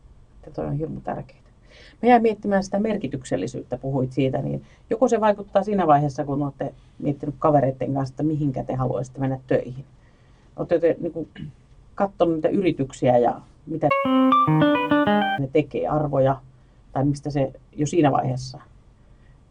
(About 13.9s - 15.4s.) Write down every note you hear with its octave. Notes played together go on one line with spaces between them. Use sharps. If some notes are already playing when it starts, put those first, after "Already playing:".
C#5
C4
D6
D#3
D4
B4
D4
G#3
G5